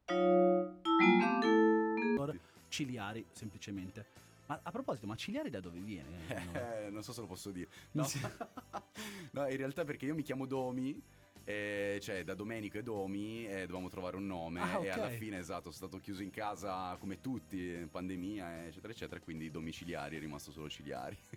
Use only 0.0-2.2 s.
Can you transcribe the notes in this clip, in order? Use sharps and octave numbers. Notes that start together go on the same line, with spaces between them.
F#3 D#4 F4 C#5 F5
E4 A5 E6
F#3 G3 A#3 F4 G#5
A3 B3 C4 G4 F5 D6
A3 E4 A4
A#3 G#4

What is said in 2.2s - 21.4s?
store, Ciliari semplicemente. Ma a proposito, ma Ciliari da dove viene? Eh, non so se lo posso dire. No. no, in realtà perché io mi chiamo Domi, eh, cioè da Domenico e Domi, e dovevamo trovare un nome Ah, ok. e alla fine, esatto, sono stato chiuso in casa come tutti, pandemia, eccetera, eccetera, quindi domiciliari è rimasto solo Ciliari.